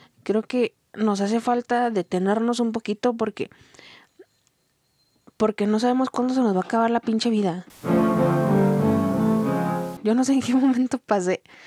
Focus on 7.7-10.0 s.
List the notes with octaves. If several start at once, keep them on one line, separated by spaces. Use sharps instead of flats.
D3 F3 A3 C#4
D3 F3 A3 C4
D3 G3 A#3
G2 E3 A3 C#4
C3 E3 A3
C#3 F3 G#3 C4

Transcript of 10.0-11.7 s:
Yo no sé en qué momento pasé